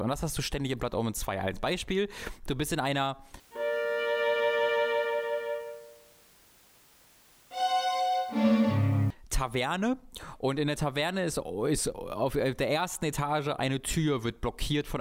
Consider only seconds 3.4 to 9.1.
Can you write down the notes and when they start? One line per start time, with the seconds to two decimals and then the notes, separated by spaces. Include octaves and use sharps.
3.56 A#4 D5
7.54 C5 F#5
8.31 A3 A#3 D4 C#5
8.68 G#2 C#3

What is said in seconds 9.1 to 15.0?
Taverne und in der Taverne ist, ist auf der ersten Etage eine Tür wird blockiert von